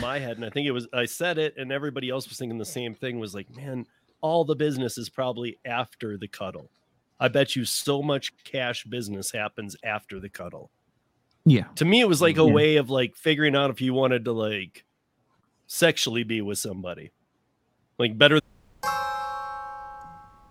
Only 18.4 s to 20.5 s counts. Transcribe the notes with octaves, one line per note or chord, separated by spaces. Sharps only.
C5 C#5 G#5 E6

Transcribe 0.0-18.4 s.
my head, and I think it was I said it, and everybody else was thinking the same thing, was like, man, all the business is probably after the cuddle. I bet you so much cash business happens after the cuddle. yeah. To me, it was like a Yeah. way of like figuring out if you wanted to like sexually be with somebody. Like better